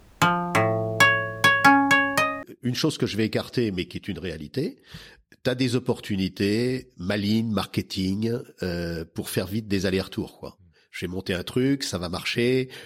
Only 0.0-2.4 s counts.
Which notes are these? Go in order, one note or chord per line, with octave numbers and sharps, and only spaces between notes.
F3
A2
C#5
C#5
C#4
C#5
D#5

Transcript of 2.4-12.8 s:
une chose que je vais écarter, mais qui est une réalité. Tu as des opportunités, malignes, marketing, euh, pour faire vite des allers-retours, quoi. Je vais monter un truc, ça va marcher